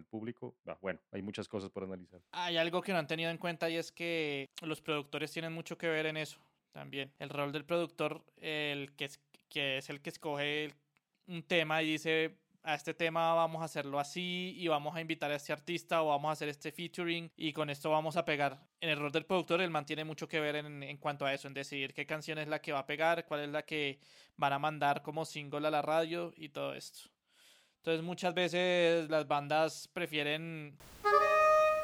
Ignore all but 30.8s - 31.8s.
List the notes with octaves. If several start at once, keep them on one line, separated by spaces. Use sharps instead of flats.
G#4
D5
D#5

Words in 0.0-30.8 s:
el público. bueno, hay muchas cosas por analizar. Hay algo que no han tenido en cuenta y es que los productores tienen mucho que ver en eso también. El rol del productor, el que es, que es el que escoge un tema y dice, a este tema vamos a hacerlo así y vamos a invitar a este artista o vamos a hacer este featuring y con esto vamos a pegar. En el rol del productor, él mantiene mucho que ver en, en, cuanto a eso, en decidir qué canción es la que va a pegar, cuál es la que van a mandar como single a la radio y todo esto. Entonces muchas veces las bandas prefieren